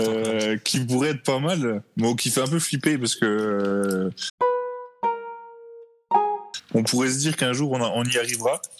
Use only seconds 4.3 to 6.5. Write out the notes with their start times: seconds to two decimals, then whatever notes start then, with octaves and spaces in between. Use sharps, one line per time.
4.41 B4 B5
5.03 A#4 A#5
6.11 A#5
6.14 G#4 G#5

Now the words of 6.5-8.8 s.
on pourrait se dire qu'un jour on, a- on y arrivera.